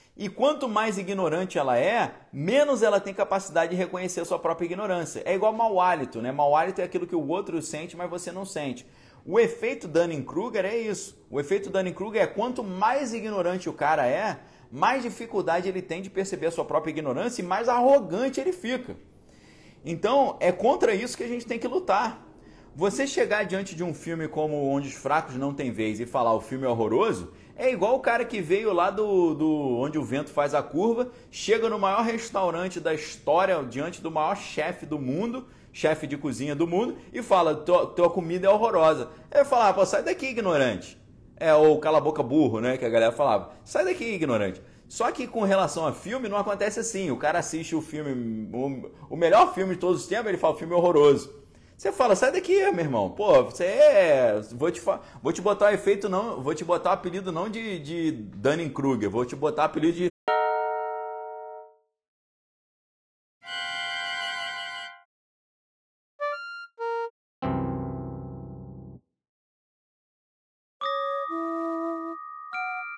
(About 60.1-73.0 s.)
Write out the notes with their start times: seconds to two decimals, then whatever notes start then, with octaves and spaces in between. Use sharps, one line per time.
60.28 A4 D#5 F#5 A#5 F6
63.46 F5 G5 B5 C6 F#6 G6
66.21 D5
66.32 F6
66.79 A#4
67.42 C2 F#2 E3 C4
70.81 C#5 D6 D#6 A#6
71.29 E4
72.53 F#5 F6 D7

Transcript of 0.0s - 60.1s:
E quanto mais ignorante ela é, menos ela tem capacidade de reconhecer a sua própria ignorância. É igual mau hálito, né? Mau hálito é aquilo que o outro sente, mas você não sente. O efeito Dunning-Kruger é isso. O efeito Dunning-Kruger é quanto mais ignorante o cara é, mais dificuldade ele tem de perceber a sua própria ignorância e mais arrogante ele fica. Então, é contra isso que a gente tem que lutar. Você chegar diante de um filme como Onde os Fracos Não Têm Vez e falar o filme é horroroso, é igual o cara que veio lá do, do Onde o Vento Faz a Curva, chega no maior restaurante da história, diante do maior chefe do mundo, chefe de cozinha do mundo, e fala: tua, comida é horrorosa. Ele fala: ah, pô, sai daqui, ignorante. É, ou cala a boca burro, né? Que a galera falava. Sai daqui, ignorante. Só que com relação a filme, não acontece assim. O cara assiste o filme, o melhor filme de todos os tempos, ele fala: o filme é horroroso. Você fala, sai daqui, meu irmão. Pô, você é. Vou te, vou te botar o efeito, não. Vou te botar o apelido não de, de Dunning-Kruger, vou te botar o apelido de